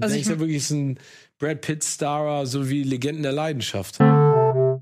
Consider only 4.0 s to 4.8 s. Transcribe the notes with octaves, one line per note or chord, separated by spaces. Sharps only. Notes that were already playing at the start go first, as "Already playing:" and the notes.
Already playing: D3 A3 C4
A4
C3
C3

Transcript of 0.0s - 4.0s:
Also ich ich ja wirklich ist ein Brad Pitt Starer, so wie Legenden der Leidenschaft.